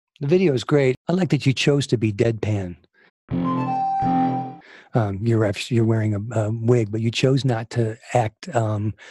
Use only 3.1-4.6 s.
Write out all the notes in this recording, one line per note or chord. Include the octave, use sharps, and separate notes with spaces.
C3 F3 C4
C6
A5
G5
C3 F3 C4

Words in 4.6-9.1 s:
Um, you're you're wearing a, a wig, but you chose not to act um,